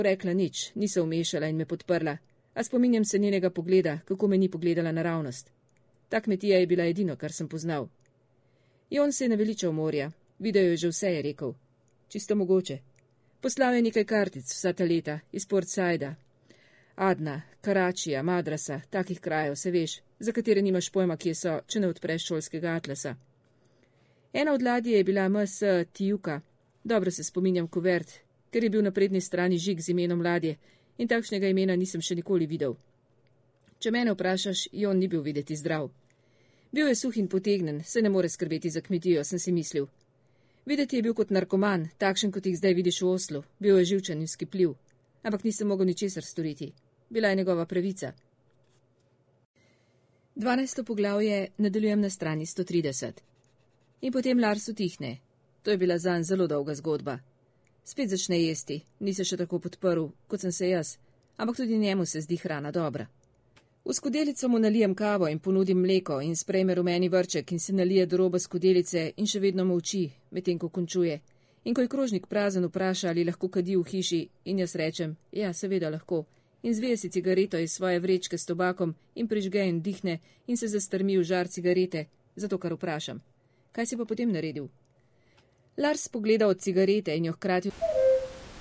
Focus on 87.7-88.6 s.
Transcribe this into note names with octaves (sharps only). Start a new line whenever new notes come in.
E5
D#5
C5